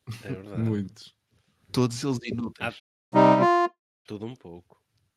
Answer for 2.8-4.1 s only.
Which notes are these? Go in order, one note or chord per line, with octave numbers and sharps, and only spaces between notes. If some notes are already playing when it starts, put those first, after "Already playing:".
C3 G3 D#4
F4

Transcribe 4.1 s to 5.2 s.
tudo um pouco.